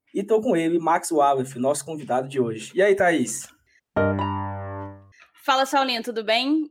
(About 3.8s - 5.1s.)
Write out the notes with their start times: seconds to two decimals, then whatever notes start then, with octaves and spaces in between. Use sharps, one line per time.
3.96 G2 A#4 D#5
4.19 A#5 B5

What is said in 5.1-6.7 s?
Fala, Saulinho, tudo bem?